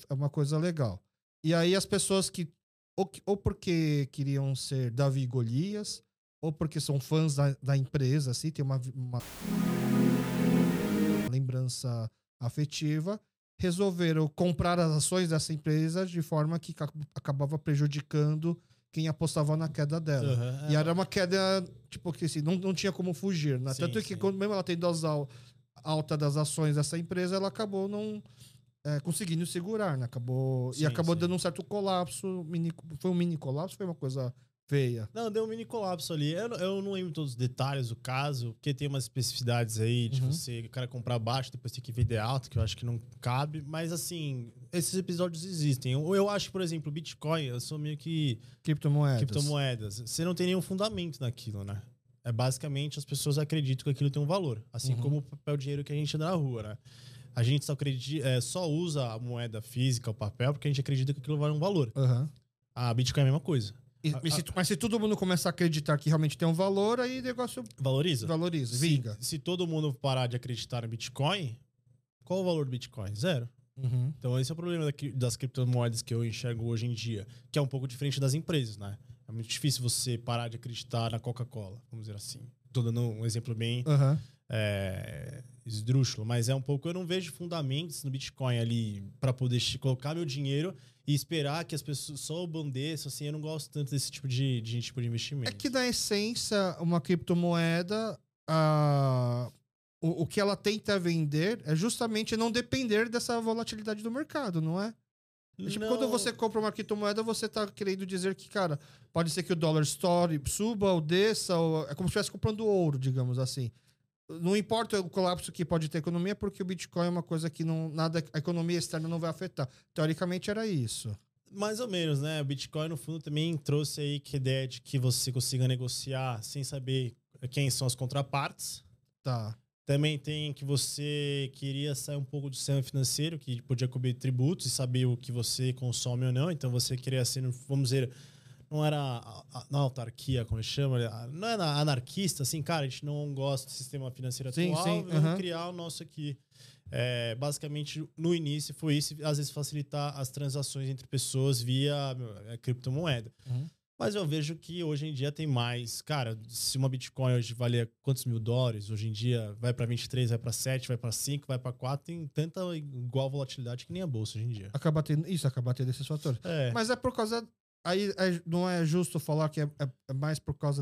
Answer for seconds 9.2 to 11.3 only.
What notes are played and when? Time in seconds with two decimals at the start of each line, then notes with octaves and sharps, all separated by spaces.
9.37 C3 F3 G#3 B3
9.97 A4
10.58 G2 D#3 G#3 A#4